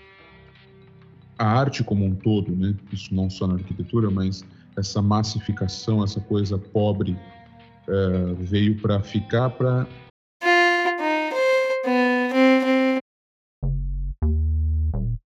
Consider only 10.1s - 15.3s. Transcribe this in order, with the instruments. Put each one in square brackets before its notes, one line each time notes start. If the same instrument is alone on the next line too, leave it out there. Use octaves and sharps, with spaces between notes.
[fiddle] F4
D#4
C5
B3
C4
C4
[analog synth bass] F#1
D#2
D#1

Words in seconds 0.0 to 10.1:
a arte como um todo, né? Isso não só na arquitetura, mas essa massificação, essa coisa pobre é, veio para ficar, para